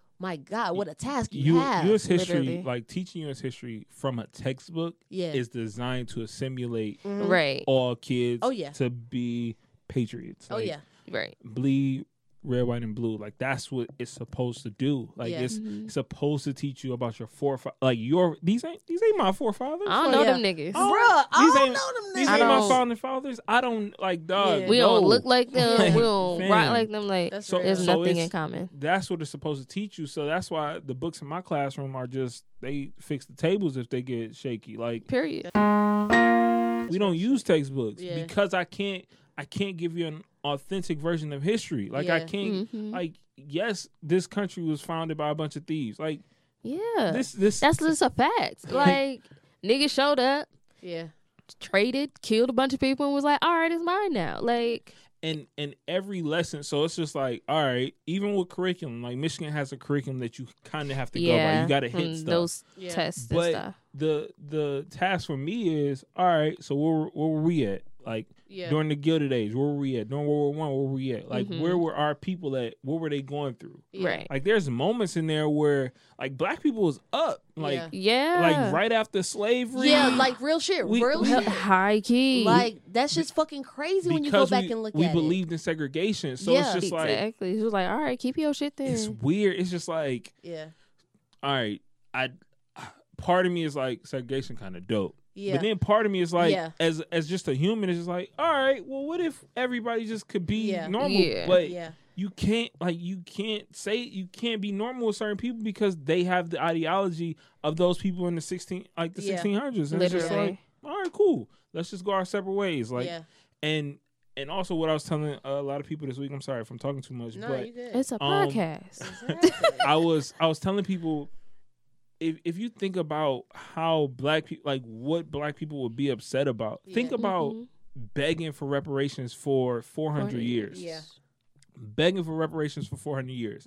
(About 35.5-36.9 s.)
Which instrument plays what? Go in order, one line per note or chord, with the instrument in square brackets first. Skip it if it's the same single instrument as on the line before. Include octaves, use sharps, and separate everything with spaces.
[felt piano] G#3
A#3 F4 A#6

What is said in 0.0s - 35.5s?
my God, what a task you U- have! U.S. history, literally. like teaching U.S. history from a textbook, Yeah. is designed to assimilate mm-hmm. Right. all kids. Oh, yeah. to be patriots. oh yeah, Right. bleed red, white, and blue. Like that's what it's supposed to do. Like Yeah. it's Mm-hmm. supposed to teach you about your forefathers. Like your these ain't these ain't my forefathers. I don't Like, know yeah. them niggas. Oh, Bruh, I don't ain't- know them niggas. These ain't my don't- founding fathers. I don't like dog. Yeah. we no. don't look like them. Like, we don't fam. rock like them. Like That's So- real. there's so nothing in common. That's what it's supposed to teach you. So that's why the books in my classroom are just they fix the tables if they get shaky. Like Period.